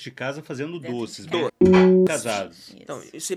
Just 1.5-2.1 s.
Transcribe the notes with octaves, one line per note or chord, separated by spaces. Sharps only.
F#3